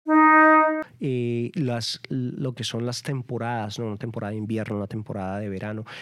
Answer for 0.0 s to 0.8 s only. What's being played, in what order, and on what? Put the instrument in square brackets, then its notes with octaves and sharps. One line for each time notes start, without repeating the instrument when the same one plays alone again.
[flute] D#4